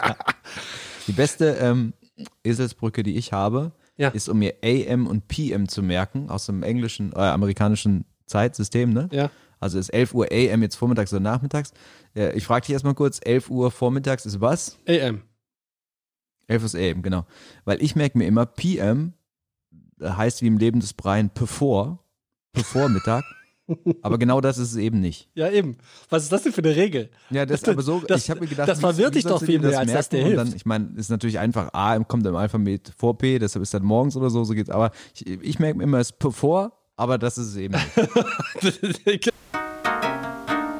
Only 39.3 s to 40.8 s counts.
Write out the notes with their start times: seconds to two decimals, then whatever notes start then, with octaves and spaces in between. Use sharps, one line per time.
39.54 D#4 F#4
39.84 G#3 A#3 F#4 A4 A#4 D#5
40.02 C3 C#4 G4 A#4 E5 G#5
40.23 A#3
40.47 A3 A#3 D4 D#4 F#4 A#4